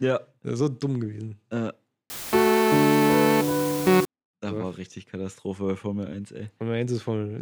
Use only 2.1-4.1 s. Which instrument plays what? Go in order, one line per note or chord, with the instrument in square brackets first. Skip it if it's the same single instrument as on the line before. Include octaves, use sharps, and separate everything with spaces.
[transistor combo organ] A3 [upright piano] F#4
[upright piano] D3
B4
B4
[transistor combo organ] F#3 [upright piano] F#4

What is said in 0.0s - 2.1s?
ja, Das ist so dumm gewesen. äh,